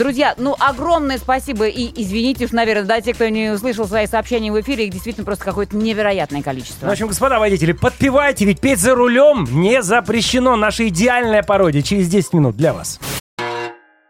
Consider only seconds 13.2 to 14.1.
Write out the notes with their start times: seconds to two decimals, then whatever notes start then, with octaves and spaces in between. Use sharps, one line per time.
13.39 A#2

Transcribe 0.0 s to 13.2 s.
Друзья, ну огромное спасибо и извините уж, наверное, да, те, кто не услышал свои сообщения в эфире, их действительно просто какое-то невероятное количество. В общем, господа водители, подпевайте, ведь петь за рулем не запрещено. Наша идеальная пародия через 10 минут для вас.